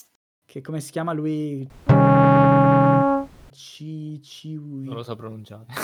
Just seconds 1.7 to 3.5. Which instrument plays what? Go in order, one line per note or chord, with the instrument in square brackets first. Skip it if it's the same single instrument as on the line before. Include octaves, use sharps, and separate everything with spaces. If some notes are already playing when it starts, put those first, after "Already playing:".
[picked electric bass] C3 D#3 G3 [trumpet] C#4